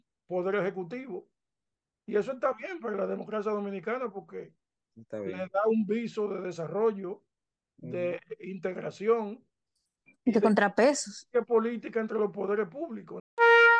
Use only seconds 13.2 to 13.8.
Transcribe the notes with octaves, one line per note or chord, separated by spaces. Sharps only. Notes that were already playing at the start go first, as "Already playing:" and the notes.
A#4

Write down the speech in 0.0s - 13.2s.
Poder Ejecutivo. Y eso está bien para la democracia dominicana porque le da un viso de desarrollo, de integración. Y de, contrapesos. De política entre los poderes públicos.